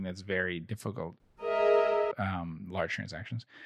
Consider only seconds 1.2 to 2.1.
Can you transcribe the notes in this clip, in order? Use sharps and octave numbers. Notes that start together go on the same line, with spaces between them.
G#4 A#4 D#5 E5